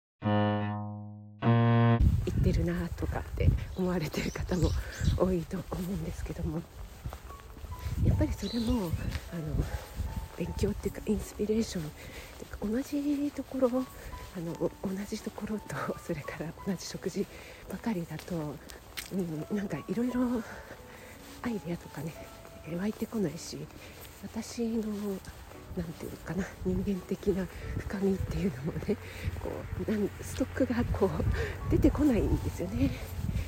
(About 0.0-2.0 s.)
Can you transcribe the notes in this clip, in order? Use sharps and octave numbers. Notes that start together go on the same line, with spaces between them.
G#2
A#2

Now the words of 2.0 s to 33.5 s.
行ってるなとかって思われてる方も多いと思うんですけどもぱりそれもあの勉強っていうかインスピレーションてか同じところあの同じところと それから同じ食事ばかりだと、うん、なんかいろいろアイデアとかね湧いてこないし私の何て言うのかな人間的な深みっていうのもねこうなんストックがこう出てこないんですよね。